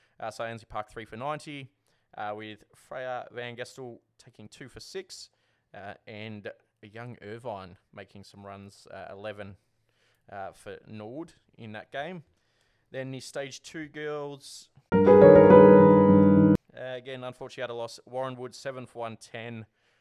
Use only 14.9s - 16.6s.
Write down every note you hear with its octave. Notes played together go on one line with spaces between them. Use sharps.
G2 A#4
G#4 B4
D#3 A#4 C#5
A#4 C#5
G2 G#4 B4
D#3
G2
D#3